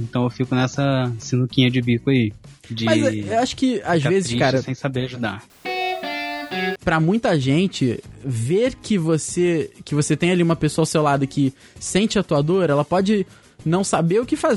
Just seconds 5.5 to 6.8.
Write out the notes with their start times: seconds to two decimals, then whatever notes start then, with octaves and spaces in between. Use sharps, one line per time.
5.66 F#4 B4
5.79 F5
5.91 E5
6.04 D4 F5
6.52 F#3 G4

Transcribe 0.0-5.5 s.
Então eu fico nessa sinuquinha de bico aí. De Mas é, eu acho que, às vezes, cara, sem saber ajudar.